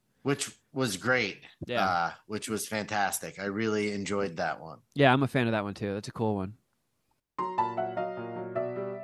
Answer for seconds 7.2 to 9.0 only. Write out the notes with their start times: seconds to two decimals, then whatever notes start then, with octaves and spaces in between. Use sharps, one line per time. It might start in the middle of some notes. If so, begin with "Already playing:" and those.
7.38 F#3 A#5 C6
7.58 A#2 A5 B5
7.77 F#3 E5 F#5
7.97 F#3 D#5 F5
8.17 A#2
8.36 F#3
8.55 B2 D5 E5
8.76 G3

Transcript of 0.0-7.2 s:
which was great. Yeah. Uh, which was fantastic. I really enjoyed that one. Yeah, I'm a fan of that one too. That's a cool one.